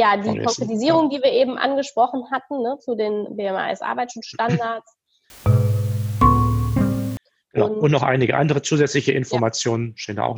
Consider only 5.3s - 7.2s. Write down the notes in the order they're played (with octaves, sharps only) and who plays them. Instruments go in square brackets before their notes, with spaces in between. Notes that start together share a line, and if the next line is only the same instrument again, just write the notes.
[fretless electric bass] G#2 [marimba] B2
[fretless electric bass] C#2 B3 [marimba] A2 C6 C#6
[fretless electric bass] G3 A3 C4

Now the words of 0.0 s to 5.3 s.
ja, die Konkretisierung, die wir eben angesprochen hatten, ne, zu den BMAS-Arbeitsschutzstandards.